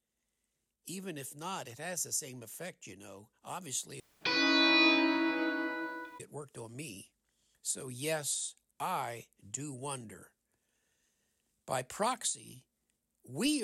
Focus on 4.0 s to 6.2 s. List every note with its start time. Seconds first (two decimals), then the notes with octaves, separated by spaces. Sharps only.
4.27 C#4 D#4 E4 B4